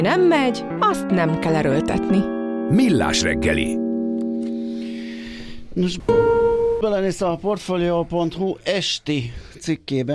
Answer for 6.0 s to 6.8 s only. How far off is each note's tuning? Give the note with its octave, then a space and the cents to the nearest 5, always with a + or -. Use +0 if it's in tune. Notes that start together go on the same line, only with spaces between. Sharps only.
A#4 -5